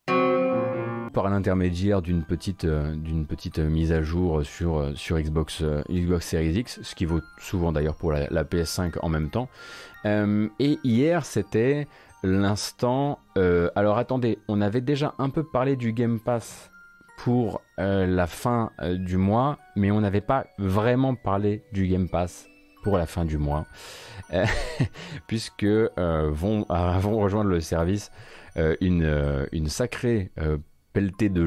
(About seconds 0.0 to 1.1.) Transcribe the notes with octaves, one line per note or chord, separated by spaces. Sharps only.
F#3 C4
C4
A#2
A#2